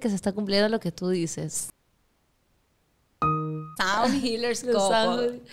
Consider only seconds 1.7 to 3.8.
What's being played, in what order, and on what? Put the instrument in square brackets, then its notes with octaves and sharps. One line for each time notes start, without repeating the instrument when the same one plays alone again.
[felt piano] D#3 [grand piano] D#6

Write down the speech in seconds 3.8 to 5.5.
Sound Healers sound-